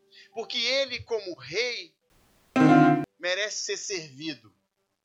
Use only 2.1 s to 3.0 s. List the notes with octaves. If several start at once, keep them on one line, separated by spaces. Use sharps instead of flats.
D3 D#3 C4 F4